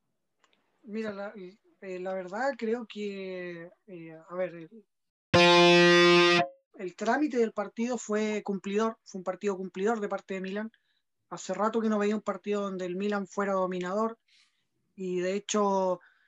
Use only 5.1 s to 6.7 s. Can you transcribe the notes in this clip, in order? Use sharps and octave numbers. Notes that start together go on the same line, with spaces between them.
F4 C5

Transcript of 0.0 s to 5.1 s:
Mira, la, eh, verdad creo que, eh, a ver, el,